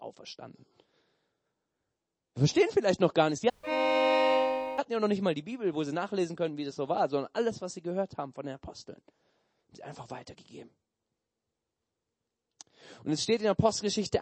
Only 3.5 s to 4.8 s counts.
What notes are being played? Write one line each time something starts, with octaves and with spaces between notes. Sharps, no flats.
C4 D#4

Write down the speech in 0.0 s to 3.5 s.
auferstanden. Wir verstehen vielleicht noch gar nicht. Sie